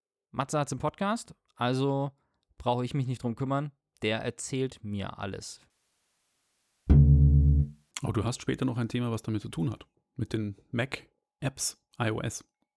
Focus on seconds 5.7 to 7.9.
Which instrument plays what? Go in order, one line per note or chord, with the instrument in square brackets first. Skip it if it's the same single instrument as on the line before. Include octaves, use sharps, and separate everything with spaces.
[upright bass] D2 C#3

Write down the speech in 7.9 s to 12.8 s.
Oh, du hast später noch ein Thema, was damit zu tun hat. Mit den Mac-Apps, iOS.